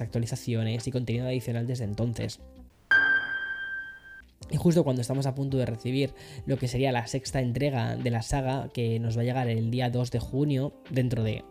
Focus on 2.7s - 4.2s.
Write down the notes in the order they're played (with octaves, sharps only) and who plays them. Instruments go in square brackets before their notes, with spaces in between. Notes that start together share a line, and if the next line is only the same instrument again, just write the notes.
[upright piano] G6